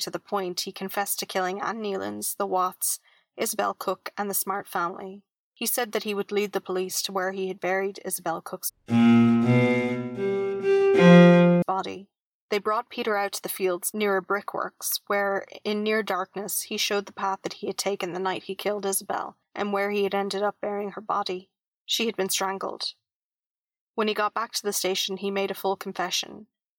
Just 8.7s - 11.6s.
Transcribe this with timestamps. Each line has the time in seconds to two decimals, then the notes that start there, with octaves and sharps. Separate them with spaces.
8.89 A#2
9.44 B2
10.17 G3
10.63 G4
10.95 F3